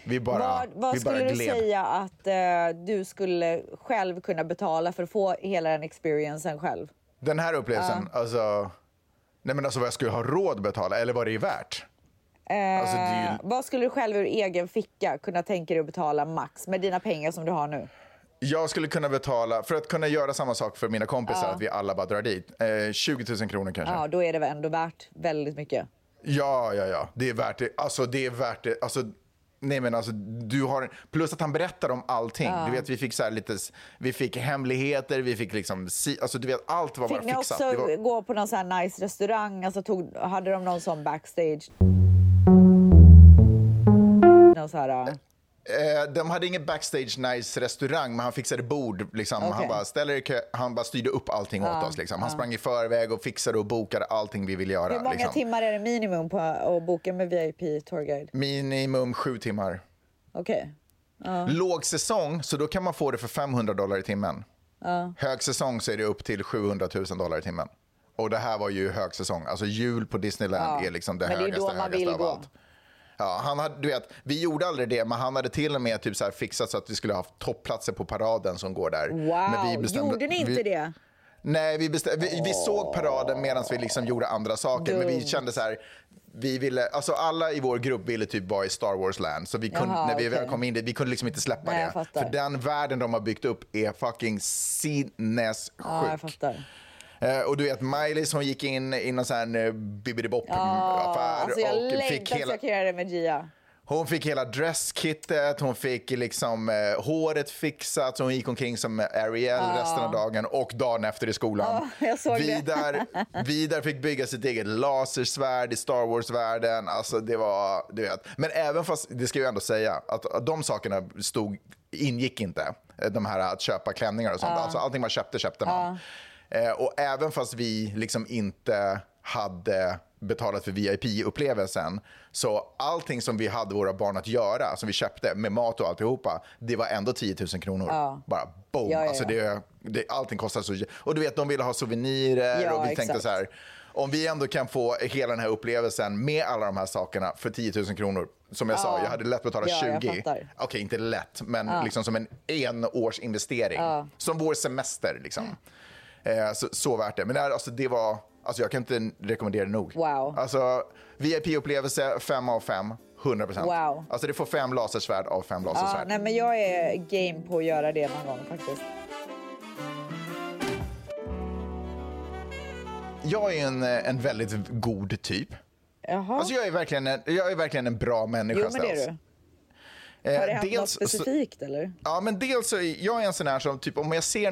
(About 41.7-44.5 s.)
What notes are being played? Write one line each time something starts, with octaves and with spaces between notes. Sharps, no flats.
F#2
F#3
E2
A2
G#3
F4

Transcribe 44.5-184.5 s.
Någon så här, uh, eh, de hade ingen backstage nice restaurang, men han fixade bord. Liksom. Okej. Han, bara ställer han bara styrde upp allting åt oss. Liksom. Han sprang i förväg och fixade och bokade allting vi ville göra. hur många liksom. timmar är det minimum på att boka med VIP tourguide? Minimum sju timmar. Okej. Låg säsong, så då kan man få det för 500 dollar i timmen. Hög säsong så är det upp till 700 000 dollar i timmen. Och det här var ju högsäsong. Alltså jul på Disneyland Ja. är liksom det det är högaste, man högaste av allt. Ja, han hade, du vet, vi gjorde aldrig det, men han hade till och med typ så fixat så att vi skulle ha toppplatser på paraden som går där. Wow, vi gjorde ni inte vi, det? Nej, vi, bestäm, vi, vi såg paraden medan vi liksom gjorde andra saker. Men vi kände så här, vi ville, alltså alla i vår grupp ville typ vara i Star Wars land. Så vi kunde, Jaha, när vi okej. väl kom in dit, vi kunde liksom inte släppa Nej, det. För den världen de har byggt upp är fucking sinnessjuk. Ja, jag fattar. Eh, och du vet, Miley som gick in i någon sån här eh, bibbidi-bopp-affär. Alltså jag och fick hela, jag kan göra det med Gia. hon fick hela dresskittet, hon fick liksom eh, håret fixat, så hon gick omkring som Ariel resten av dagen och dagen efter i skolan. Jag det. Vidar, Vidar fick bygga sitt eget lasersvärd i Star Wars-världen. Alltså det var, du vet. Men även fast, det ska jag ändå säga, att, att de sakerna stod, ingick inte. Eh, De här att köpa klänningar och sånt. Alltså allting man köpte, köpte man. Eh, och även fast vi liksom inte hade betalat för VIP-upplevelsen. Så allting som vi hade våra barn att göra, som vi köpte med mat och alltihopa, det var ändå 10 000 kronor. Bara boom. Ja, ja, Alltså ja. det, det, allting kostar så... Och du vet, de ville ha souvenirer Ja, och vi tänkte exakt. så här, om vi ändå kan få hela den här upplevelsen med alla de här sakerna för 10 000 kronor. Som jag sa, jag hade lätt betalat Ja, jag 20. fattar. Okej, inte lätt, men liksom som en enårsinvestering. Som vår semester liksom. Eh, så, så värt det. Men alltså, det var, alltså, jag kan inte rekommendera det nog. Wow. Alltså, VIP-upplevelse, fem av fem. 100 procent. Wow. Alltså det får fem lasersvärd av fem lasersvärd. nej, men jag är game på att göra det någon gång faktiskt. jag är en, eh, en väldigt god typ. Jaha. Alltså jag är verkligen en, jag är verkligen en bra människa. jo, men det är du. Eh, Har det hänt något dels så- specifikt eller? Ja, men dels så är jag är en sån här som, typ om jag ser